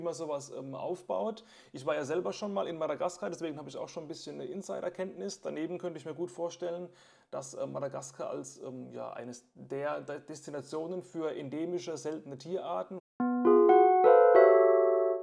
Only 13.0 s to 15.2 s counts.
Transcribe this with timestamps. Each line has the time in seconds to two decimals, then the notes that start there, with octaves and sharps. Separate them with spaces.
13.20 B3
13.45 F4 G#4
13.69 F#4 F#5
14.04 A4 B4 C5 F5
14.34 F#4 G4 A4 C#5 E5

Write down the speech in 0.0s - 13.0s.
man sowas ähm, aufbaut. Ich war ja selber schon mal in Madagaskar, deswegen habe ich auch schon ein bisschen eine Insiderkenntnis. Daneben könnte ich mir gut vorstellen, dass äh, Madagaskar als ähm, ja, eines der Destinationen für endemische, seltene Tierarten,